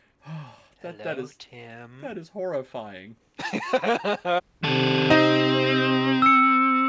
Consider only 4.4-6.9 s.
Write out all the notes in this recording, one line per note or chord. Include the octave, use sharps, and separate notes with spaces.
C3 D#3 A4
C4 D#4
E6 C#7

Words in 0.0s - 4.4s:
that that Hello, is Tim. that is horrifying.